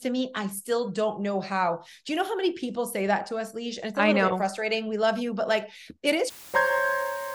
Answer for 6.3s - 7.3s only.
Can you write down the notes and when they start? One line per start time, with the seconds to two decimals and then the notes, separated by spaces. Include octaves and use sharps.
6.54 C5 C#5 A#5 C6 G6 G#6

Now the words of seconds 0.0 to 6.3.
to me. I still don't know how. Do you know how many people say that to us, Leash? And it's a I know. frustrating. We love you, but like it is